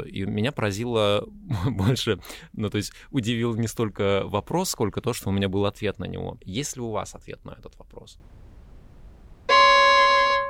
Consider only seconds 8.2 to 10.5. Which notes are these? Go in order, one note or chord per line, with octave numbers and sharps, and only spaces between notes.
C#5 C6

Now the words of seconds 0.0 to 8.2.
И меня поразило больше, ну то есть удивил не столько вопрос, сколько то, что у меня был ответ на него. Есть ли у вас ответ на этот вопрос?